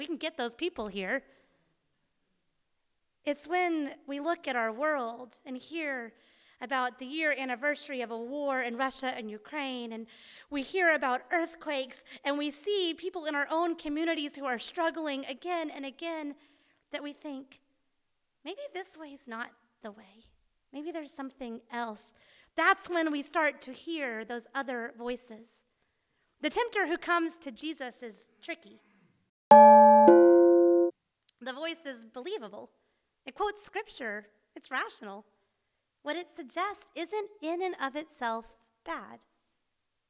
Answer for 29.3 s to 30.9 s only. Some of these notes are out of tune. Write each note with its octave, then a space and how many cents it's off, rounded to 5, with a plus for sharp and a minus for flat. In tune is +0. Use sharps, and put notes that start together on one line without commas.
A3 +0 D5 +0 A5 -45
F4 -20 C5 +0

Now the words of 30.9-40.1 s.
The voice is believable. It quotes scripture, it's rational what it suggests isn't in and of itself bad.